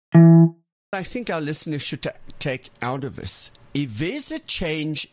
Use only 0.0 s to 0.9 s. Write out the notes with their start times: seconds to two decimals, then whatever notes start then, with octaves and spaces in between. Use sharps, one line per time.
0.15 E3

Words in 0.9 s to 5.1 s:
I think our listeners should ta take out of this, if there's a change